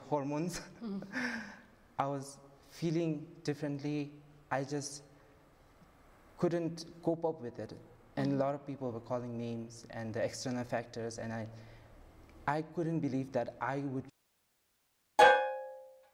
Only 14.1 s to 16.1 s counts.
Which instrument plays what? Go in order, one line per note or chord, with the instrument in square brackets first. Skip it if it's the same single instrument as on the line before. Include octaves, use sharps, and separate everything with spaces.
[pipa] C5 D5 F#5 G#5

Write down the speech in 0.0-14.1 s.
hormones. I was feeling differently. I just couldn't cope up with it. And a lot of people were calling names and the external factors, and I, I couldn't believe that I would